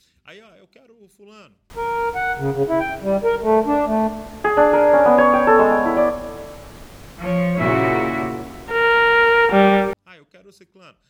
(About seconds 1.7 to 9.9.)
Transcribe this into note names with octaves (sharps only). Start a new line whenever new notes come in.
A#4
F#5
C#3
C#3
E4
G5
G3
A#4
A3
D4
A3
G#4
D4
A#4
C#4
B3
C#5
G5
A4
G#3
G5
E4
D5
F3 C#5
A#2 C#3 E4 F#4 G4
A#4
G3